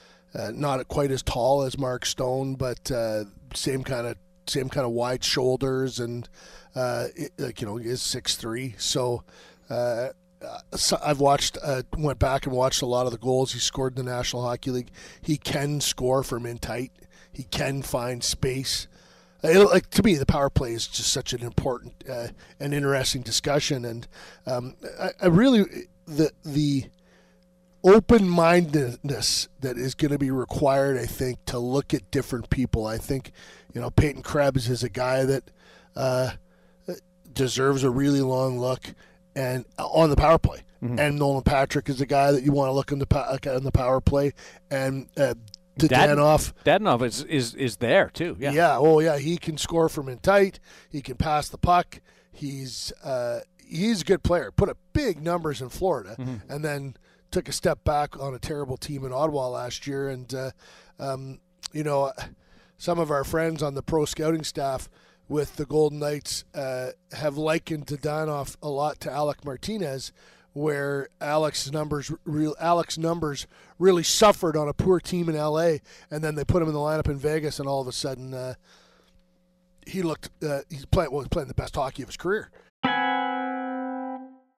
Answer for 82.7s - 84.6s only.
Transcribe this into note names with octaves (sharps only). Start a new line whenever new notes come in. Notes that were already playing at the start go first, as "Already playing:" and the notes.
C4 B4 F#5 G#5